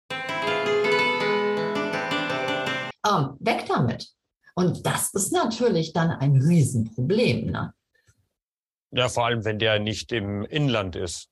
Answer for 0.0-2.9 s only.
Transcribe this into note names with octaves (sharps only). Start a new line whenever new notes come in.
C4
E4
G#4
B2 F4
G#4
B3 A4
B4
A4
G#3 B4
E3
D4
B3 C4
D4
C3 C4
D4
C3 C4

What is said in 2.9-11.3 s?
ähm, weg damit. Und das ist natürlich dann ein Riesenproblem. Ne? Ja, vor allem, wenn der nicht im Inland ist.